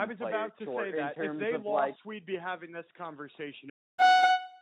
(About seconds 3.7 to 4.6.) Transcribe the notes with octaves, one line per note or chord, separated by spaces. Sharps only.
F#5